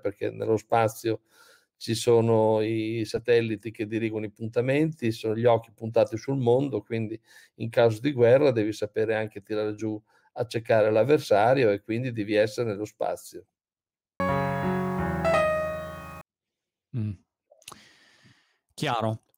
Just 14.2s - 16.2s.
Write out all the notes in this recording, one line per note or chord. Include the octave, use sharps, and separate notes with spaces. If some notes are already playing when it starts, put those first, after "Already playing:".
Already playing: F#2 C#5
C#3
F#3
E2
E5
D#5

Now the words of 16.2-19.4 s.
Mm. Chiaro.